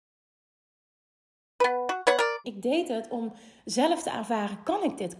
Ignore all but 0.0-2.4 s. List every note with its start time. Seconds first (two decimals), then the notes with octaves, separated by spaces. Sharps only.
1.60 B3 B4
1.89 F#4
2.07 B3 C#5 F#5
2.19 A#4 D5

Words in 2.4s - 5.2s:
Ik deed het om zelf te ervaren, kan ik dit?